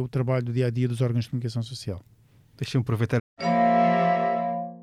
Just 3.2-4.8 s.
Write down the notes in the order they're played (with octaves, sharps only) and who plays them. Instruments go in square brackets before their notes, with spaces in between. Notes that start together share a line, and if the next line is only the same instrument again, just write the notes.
[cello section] F3 A#3 [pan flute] G4 [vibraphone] C#5 F5 B5 [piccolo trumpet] E5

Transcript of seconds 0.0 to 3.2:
o trabalho do dia a dia dos órgãos de comunicação social. Deixa-me aproveitar